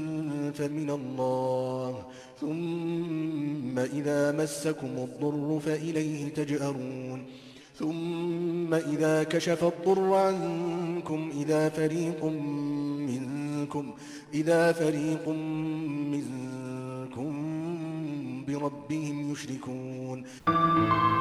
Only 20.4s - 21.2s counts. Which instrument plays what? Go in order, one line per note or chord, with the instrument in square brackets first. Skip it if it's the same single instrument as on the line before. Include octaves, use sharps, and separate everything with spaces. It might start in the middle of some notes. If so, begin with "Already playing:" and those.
[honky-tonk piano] E3 D6
A2
C6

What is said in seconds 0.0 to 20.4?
فمن الله ثم إذا مسكم الضر فإليه تجأرون ثم إذا كشف الضر عنكم إذا فريق منكم إذا فريق منكم بربهم يشركون